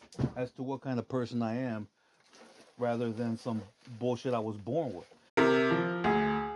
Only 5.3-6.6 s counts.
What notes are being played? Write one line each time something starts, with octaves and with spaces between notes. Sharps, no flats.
C3 A#4
F3
D2 G#4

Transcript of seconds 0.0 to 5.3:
as to what kind of person I am rather than some bullshit I was born with.